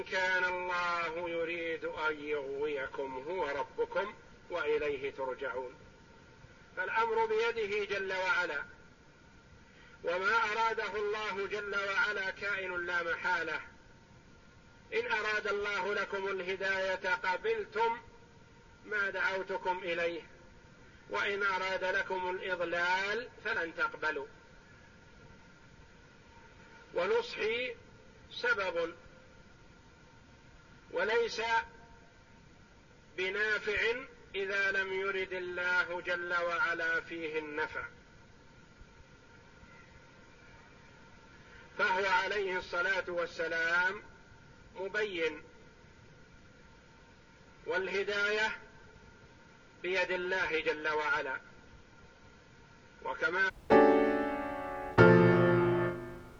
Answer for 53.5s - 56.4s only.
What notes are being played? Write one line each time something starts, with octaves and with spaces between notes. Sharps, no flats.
A3 C#4 D4 F#4 G4 A4
A#1 B2 F3 A4 F6